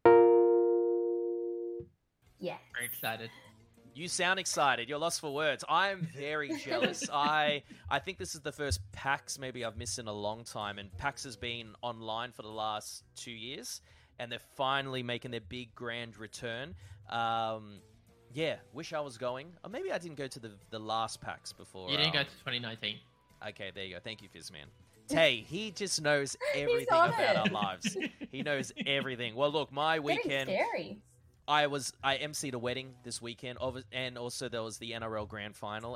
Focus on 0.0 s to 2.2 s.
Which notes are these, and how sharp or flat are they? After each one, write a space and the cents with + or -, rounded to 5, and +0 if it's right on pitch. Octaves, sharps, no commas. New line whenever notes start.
F4 +0 A#4 +0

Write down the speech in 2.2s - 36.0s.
Yeah. very excited. You sound excited. You're lost for words. I'm very jealous. I I think this is the first PAX maybe I've missed in a long time, and PAX has been online for the last two years, and they're finally making their big grand return. Um, yeah, wish I was going. Or maybe I didn't go to the the last PAX before. You didn't go um, to 2019. Okay, there you go. Thank you, Fizzman. Tay, he just knows everything about it. our lives. He knows everything. Well, look, my Getting weekend, scary. I was I emceed a wedding this weekend, and also there was the NRL Grand Final.